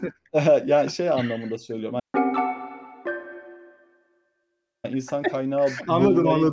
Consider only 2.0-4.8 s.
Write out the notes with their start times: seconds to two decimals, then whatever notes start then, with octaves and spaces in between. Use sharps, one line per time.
2.14 C4 C#4 G4 A#4 F#5
2.34 F#5 A5 D6 E6
3.05 F4 D5 G6